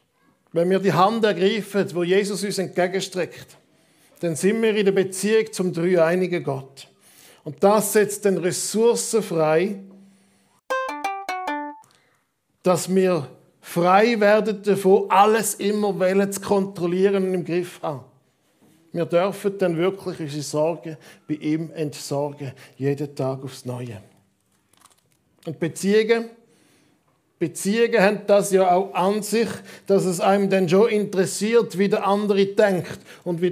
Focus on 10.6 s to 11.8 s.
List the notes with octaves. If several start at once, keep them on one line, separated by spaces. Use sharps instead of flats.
C5
D4
G4
F#4
D4